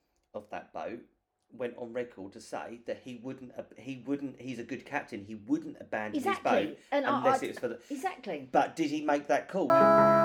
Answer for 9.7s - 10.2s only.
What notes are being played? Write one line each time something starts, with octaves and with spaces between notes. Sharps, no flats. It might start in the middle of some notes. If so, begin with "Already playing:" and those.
Already playing: C#3 E4
G#3
C#2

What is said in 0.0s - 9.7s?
of that boat went on record to say that he wouldn't. He wouldn't. He's a good captain. He wouldn't abandon Exactly. his boat And I- unless I- it was for the. exactly. But did he make that call?